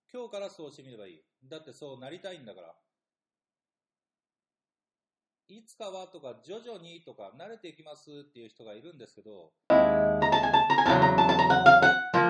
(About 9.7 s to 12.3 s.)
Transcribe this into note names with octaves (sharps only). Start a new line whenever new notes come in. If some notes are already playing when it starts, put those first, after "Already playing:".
Already playing: D#2 G#3 C4 E4
A#5
A5
G#5
A5
A#5
G#5
E2 C#3 F#3 A5
A#5
A5
A5
A#5
F#5
F5
F#5
F3 A#3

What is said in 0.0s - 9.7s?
今日からそうしてみればいい。だってそうなりたいんだから。いつかはとか徐々にとか慣れていきますっていう人がいるんですけど、